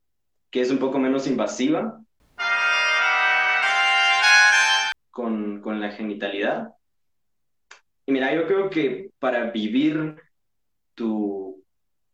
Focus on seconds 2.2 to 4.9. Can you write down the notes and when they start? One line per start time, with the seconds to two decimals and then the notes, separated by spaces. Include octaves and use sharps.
2.39 G3 A#3 D#4 G4 D#5 F5
2.99 E5 F#5
3.61 G#3 C4 F4 F5 G5
4.21 F#5 G#5
4.52 G5 A5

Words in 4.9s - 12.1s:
con, con la genitalidad. Y mira, yo creo que para vivir tu